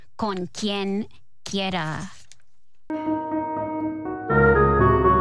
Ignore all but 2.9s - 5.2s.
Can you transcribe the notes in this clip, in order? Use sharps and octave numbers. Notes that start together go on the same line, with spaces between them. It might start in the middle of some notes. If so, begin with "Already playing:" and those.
Already playing: D#4
D#4
D#4
D#4
D#4
F#4
C#2 A#4
C#2 G#4
C3 F#4
F#3 F#4